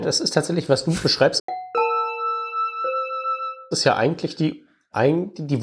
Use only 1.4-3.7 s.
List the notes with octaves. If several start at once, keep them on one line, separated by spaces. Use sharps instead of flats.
F#5
A#4 A5 E6
C5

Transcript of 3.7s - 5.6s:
ist ja eigentlich die, die